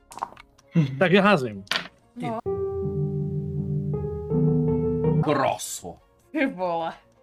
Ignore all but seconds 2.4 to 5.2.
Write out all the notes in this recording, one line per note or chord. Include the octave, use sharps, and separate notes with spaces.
F2 G4
D3 G3
F2
D3 G3
D#2 G#4
D#3 F#3 B3 A4
D#2 A4
D#3 F#3 A#4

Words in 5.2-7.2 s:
kroso. Ty vole.